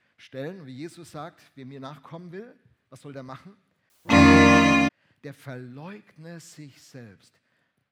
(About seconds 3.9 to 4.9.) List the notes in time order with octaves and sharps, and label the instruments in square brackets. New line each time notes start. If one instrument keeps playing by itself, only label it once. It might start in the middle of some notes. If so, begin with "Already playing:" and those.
[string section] F2 D#3 D5 [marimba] A3 C#4 [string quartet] F4